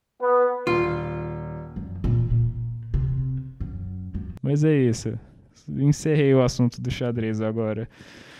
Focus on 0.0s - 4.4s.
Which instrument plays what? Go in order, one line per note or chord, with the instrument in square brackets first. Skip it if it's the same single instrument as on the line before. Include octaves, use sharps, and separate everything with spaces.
[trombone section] B3
[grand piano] D#1 [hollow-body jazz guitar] F4
[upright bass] F#2
A#2
A#2
C3
F#2
F#2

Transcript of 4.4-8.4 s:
Mas é isso. Encerrei o assunto do xadrez agora.